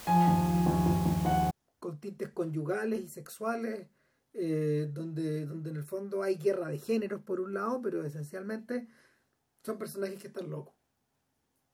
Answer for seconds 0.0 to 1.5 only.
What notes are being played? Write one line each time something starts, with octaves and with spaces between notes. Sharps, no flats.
F3 G#5
D#2
F3
D#2
D#2
D#2
D#2 F#5